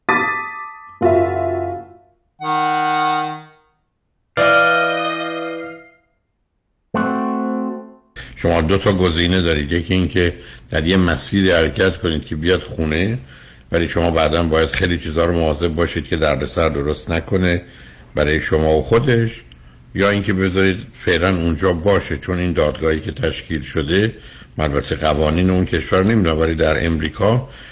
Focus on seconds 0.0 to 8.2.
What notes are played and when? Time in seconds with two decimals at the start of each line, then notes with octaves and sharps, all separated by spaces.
0.09 A5 D6 D#6 A6 B6 D#7
1.01 F#1 F4 F#4 E5
2.41 D#3 F#5
4.37 E3 D5 D#5 F5 D#6 G6
6.94 A3 C4 F#4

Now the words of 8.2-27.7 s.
شما دو تا گزینه دارید. یکی این که در یه مسیر حرکت کنید که بیاد خونه ولی شما بعدا باید خیلی چیزها رو مواظب باشید که دردسر درست نکنه. برای شما و خودش یا اینکه بذارید فعلا اونجا باشه چون این دادگاهی که تشکیل شده البته قوانین اون کشور نمی‌دونم ولی در امریکا